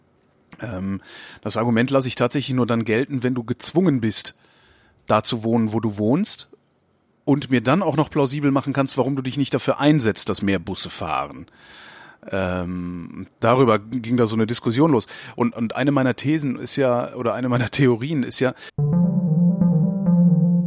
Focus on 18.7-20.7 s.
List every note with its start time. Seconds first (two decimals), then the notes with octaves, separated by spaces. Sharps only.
18.78 D3
18.93 F3
19.04 G3
19.16 F3
19.27 D#3
19.38 F3
19.49 G3
19.61 F3
19.72 D#3
19.83 G3
20.06 F3
20.28 D#3
20.44 F3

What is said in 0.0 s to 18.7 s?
Ähm, das Argument lasse ich tatsächlich nur dann gelten, wenn du gezwungen bist, da zu wohnen, wo du wohnst und mir dann auch noch plausibel machen kannst, warum du dich nicht dafür einsetzt, dass mehr Busse fahren. Ähm, darüber ging da so eine Diskussion los. Und, und eine meiner Thesen ist ja, oder eine meiner Theorien ist ja,